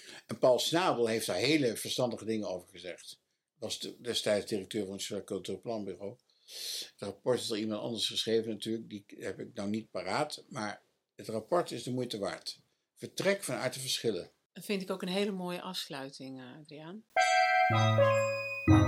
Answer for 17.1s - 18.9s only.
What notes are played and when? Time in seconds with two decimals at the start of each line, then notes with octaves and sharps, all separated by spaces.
17.16 E5 F#5 G6 C7 D7
17.70 A2 E5 D#6
17.98 C#5 C6
18.10 D#7
18.67 F2 G#2 C3 D#4 D#6 B6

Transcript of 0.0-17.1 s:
En Paul Snabel heeft daar hele verstandige dingen over gezegd. Was de- destijds directeur van het Sociaal Cultureel Planbureau. Het rapport is door iemand anders geschreven natuurlijk, die heb ik nou niet paraat, maar het rapport is de moeite waard. Vertrek vanuit de verschillen. Dat vind ik ook een hele mooie afsluiting, eh, Adriaan.